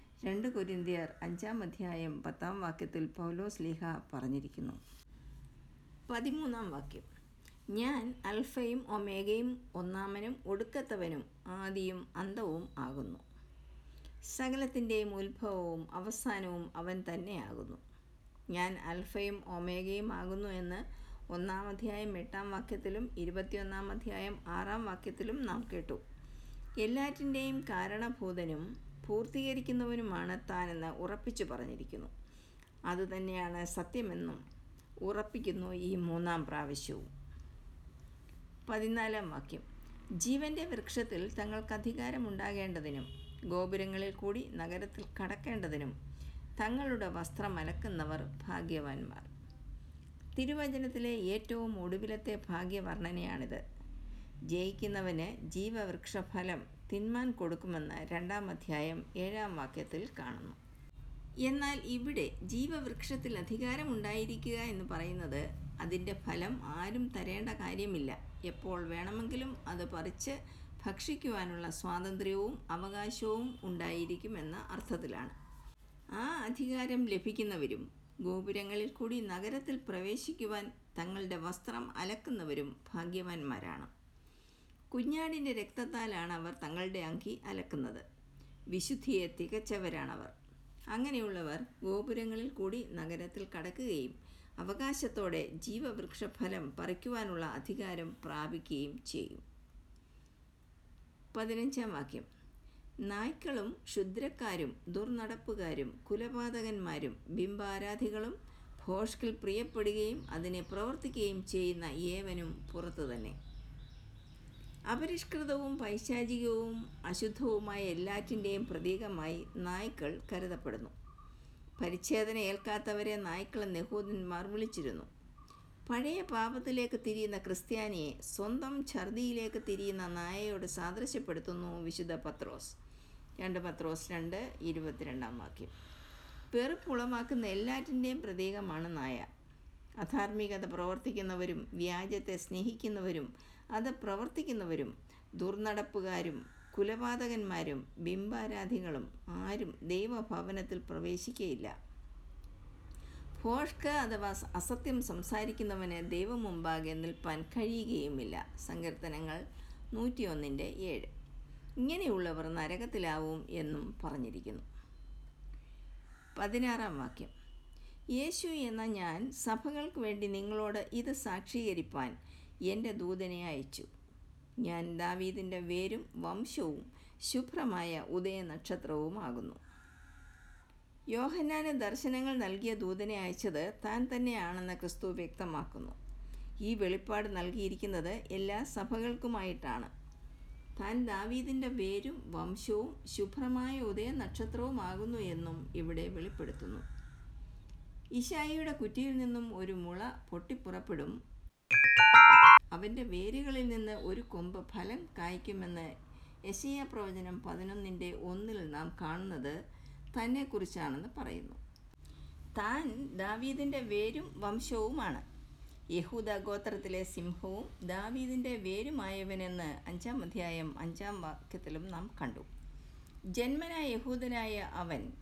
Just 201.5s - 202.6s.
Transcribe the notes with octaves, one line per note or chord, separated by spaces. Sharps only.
G#6 D7 D#7
A#6
A5 F#6 D7 F7
A#5 E6 F6 G6 C7 D7
B5 C7 E7
C6 C#6 F#6 C7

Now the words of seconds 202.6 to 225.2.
അവന്റെ വേരുകളിൽ നിന്ന് ഒരു കൊമ്പ് ഫലം കായ്ക്കുമെന്ന് യശയ പ്രവചനം പതിനൊന്നിന്റെ ഒന്നിൽ നാം കാണുന്നത് തന്നെക്കുറിച്ചാണെന്ന് പറയുന്നു. താൻ ദാവീദിന്റെ വേരും വംശവുമാണ്. യഹൂദ ഗോത്രത്തിലെ സിംഹവും ദാവീദിന്റെ വേരുമായവനെന്ന് അഞ്ചാം അധ്യായം അഞ്ചാം വാക്യത്തിലും നാം കണ്ടു. ജന്മന യഹൂദനായ അവൻ